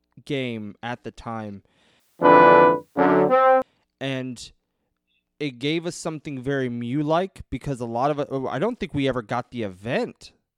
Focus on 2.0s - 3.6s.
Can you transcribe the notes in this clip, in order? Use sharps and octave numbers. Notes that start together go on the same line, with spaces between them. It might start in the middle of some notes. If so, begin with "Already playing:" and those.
F2 G#2 D3 E3 D4 B4
F#2 D3
C4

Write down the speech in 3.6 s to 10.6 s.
and it gave us something very Mew-like because a lot of it. I don't think we ever got the event